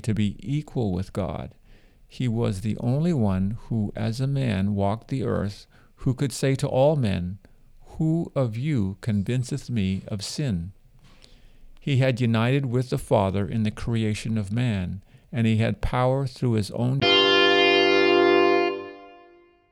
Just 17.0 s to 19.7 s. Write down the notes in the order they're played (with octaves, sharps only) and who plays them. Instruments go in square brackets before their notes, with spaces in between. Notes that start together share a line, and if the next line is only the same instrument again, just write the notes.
[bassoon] G2 [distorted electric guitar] F4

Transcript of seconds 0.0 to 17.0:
to be equal with God. He was the only one who, as a man, walked the earth who could say to all men, Who of you convinceth me of sin? He had united with the Father in the creation of man, and he had power through his own